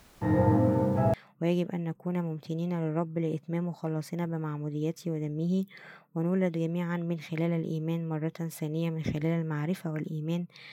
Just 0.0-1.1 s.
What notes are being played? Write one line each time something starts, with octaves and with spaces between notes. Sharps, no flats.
F#1 A#2 D#4 A4 C5 A#6
G2 A#2
A3 C4 D4
G2 C3 G3 B3
A#1 A#2 G#4 E5 G#5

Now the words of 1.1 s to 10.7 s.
ويجب أن نكون ممتنين للرب لإتمام خلاصنا بمعموديته ودمه ونولد جميعا من خلال الإيمان مرة ثانية من خلال المعرفة والإيمان